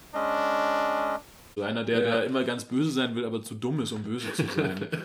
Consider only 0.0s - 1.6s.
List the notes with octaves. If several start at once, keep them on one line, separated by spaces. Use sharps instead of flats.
G#3 C#4 D4 D#5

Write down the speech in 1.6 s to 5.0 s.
Einer, der, Ja. der immer ganz böse sein will, aber zu dumm ist, um böse zu sein.